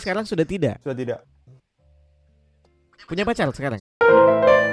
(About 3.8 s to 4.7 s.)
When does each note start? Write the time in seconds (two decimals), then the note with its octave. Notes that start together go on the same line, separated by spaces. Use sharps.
4.01 A#4
4.08 A2 E3 C5
4.28 E5
4.42 C5
4.47 D5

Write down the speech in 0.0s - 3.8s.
sekarang sudah tidak Sudah tidak. Punya pacar sekarang